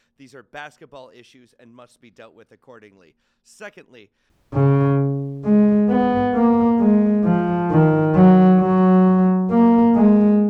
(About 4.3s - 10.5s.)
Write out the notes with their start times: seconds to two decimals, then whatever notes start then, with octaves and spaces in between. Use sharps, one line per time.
4.54 C#3
5.45 G#3
5.89 B3
6.34 A#3
6.80 G#3
7.25 F3
7.71 D#3
8.15 F#3
8.60 F#3
9.51 A#3
9.95 G#3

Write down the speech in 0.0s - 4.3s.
These are basketball issues and must be dealt with accordingly. Secondly,